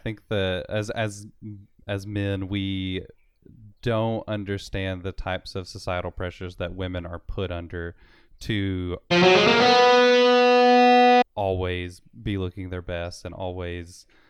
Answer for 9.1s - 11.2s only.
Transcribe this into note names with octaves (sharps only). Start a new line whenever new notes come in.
F3
F#3
G#3
A#3
B3